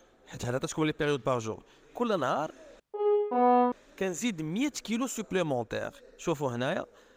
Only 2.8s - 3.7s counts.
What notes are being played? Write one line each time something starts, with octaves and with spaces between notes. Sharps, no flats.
G#4
B3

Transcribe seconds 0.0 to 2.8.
حيت تكون les périodes par jour كل نهار